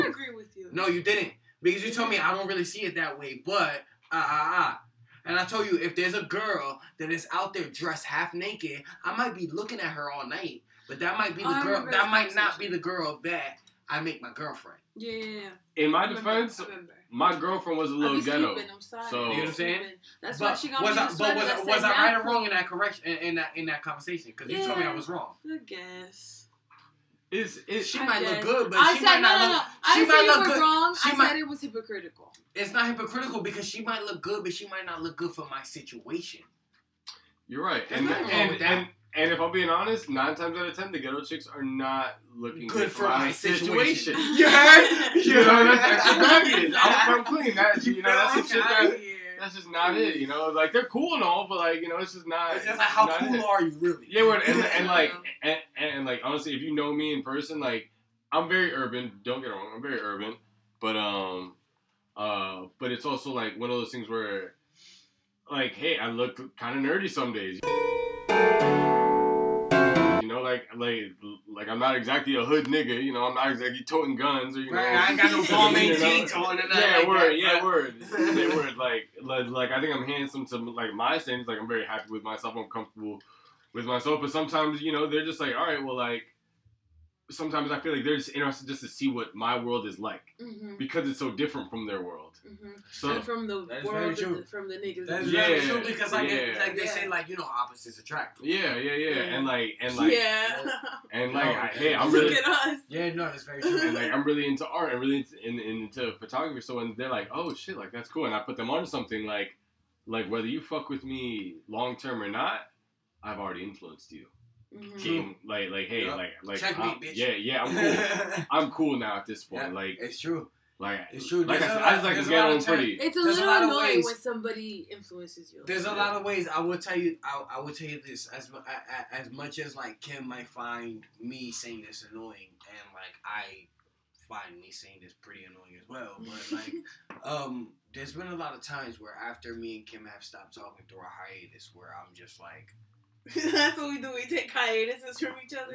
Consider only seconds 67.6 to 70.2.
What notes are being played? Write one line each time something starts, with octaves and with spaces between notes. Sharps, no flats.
A#4 B4
F#3 G3 A3 G#4 A#4
D3 F#3 A3 B3
C3 F3 C#4 F#4 C5 E5
F#2 F3 A3 B3 E4